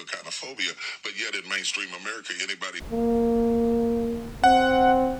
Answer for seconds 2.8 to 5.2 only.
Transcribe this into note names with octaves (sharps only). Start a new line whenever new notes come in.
A#3
C4 F#5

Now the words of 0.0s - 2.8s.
kind of phobia. But yet in mainstream America, anybody